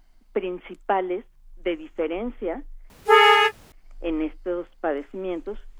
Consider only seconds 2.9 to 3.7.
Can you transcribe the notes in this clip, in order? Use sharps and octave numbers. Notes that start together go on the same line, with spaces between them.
G#4 A4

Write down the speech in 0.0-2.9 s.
principales de diferencia